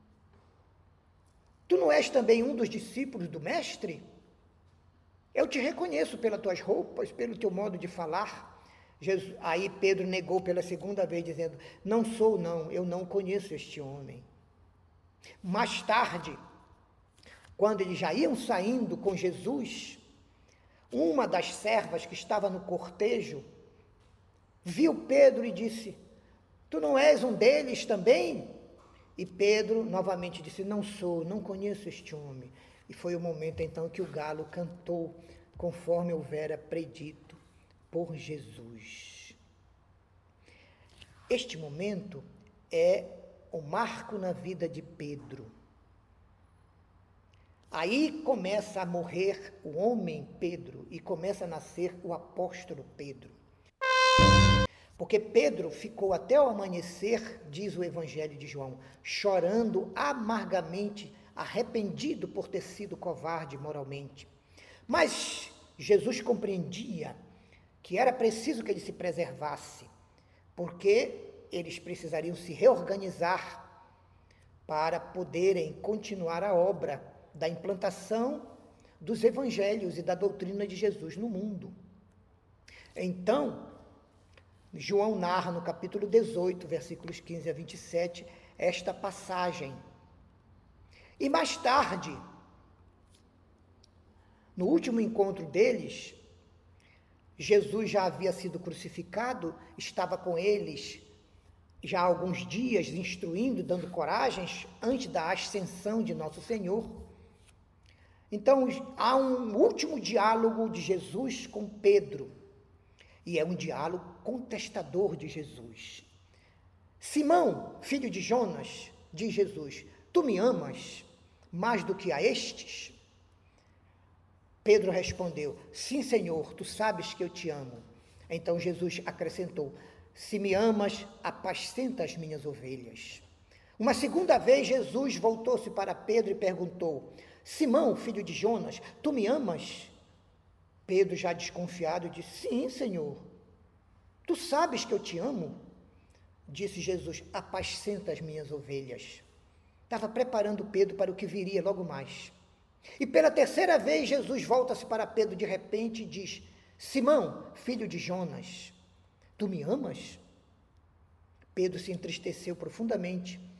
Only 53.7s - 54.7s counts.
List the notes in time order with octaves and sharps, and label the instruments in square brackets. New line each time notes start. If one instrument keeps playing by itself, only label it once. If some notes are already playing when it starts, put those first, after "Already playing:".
[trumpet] C5
[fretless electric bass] A#1 G2